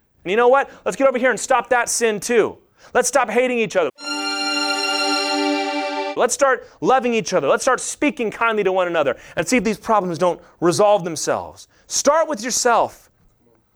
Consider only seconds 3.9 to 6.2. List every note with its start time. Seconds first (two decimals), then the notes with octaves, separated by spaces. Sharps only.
4.04 D4 G4 F6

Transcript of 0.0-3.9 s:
And you know what? Let's get over here and stop that sin too. Let's stop hating each other.